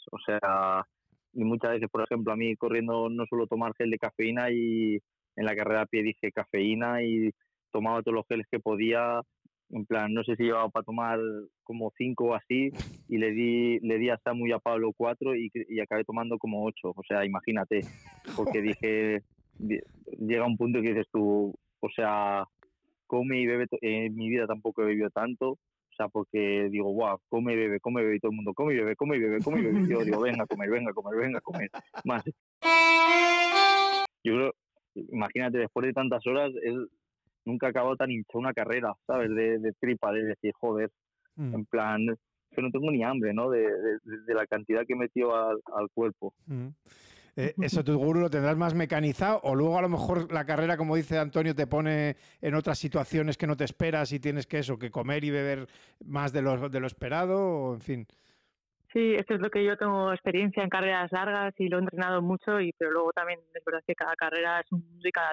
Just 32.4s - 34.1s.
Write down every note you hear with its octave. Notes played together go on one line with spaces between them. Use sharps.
E4
F4
G4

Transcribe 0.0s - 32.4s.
O sea, y muchas veces, por ejemplo, a mí corriendo no suelo tomar gel de cafeína y en la carrera a pie dije cafeína y tomaba todos los geles que podía. En plan, no sé si llevaba para tomar como cinco o así y le di, le di a Samu y a Pablo cuatro y, y acabé tomando como ocho. O sea, imagínate, porque dije, llega un punto que dices tú, o sea, come y bebe, en mi vida tampoco he bebido tanto, o sea, porque digo, wow, come y bebe, come y bebe, y todo el mundo come y bebe, come y bebe, come y bebe, y yo digo, venga a comer, venga a comer, venga a comer, más,